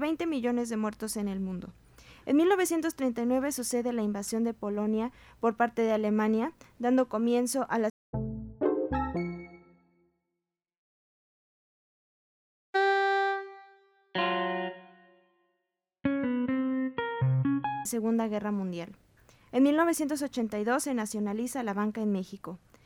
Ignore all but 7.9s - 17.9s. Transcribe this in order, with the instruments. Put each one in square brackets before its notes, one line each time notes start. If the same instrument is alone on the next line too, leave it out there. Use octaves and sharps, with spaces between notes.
[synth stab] A1 A2 C3 A3
D4 D#4 F#4 G#4 A4 C5
D2 C4 G#5 A5 E6 A#6
F3 F4 C#7
[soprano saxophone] G4
[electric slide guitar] F#3 F4
C#4
B3
C4
A#4
C3
C#4
G#5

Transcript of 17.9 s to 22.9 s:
Segunda Guerra Mundial. En 1982 se nacionaliza la banca en México.